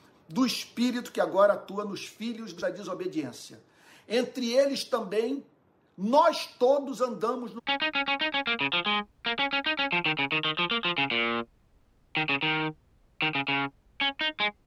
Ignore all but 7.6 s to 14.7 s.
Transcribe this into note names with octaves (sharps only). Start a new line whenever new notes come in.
C#4
D#4
C#4
C#4
D#4
C#4
A#3
C#3
F3
G#3
A#3
C#4
C#4
D#4
C#4
F3
D#3
C#3
D#3
D#3
F3
A#3
F3
C#3
A#2
D#3
C#3
D#3
D#3
C#3
C#3
C#4
D#4
G#3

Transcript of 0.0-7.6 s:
do espírito que agora atua nos filhos da desobediência. Entre eles também nós todos andamos no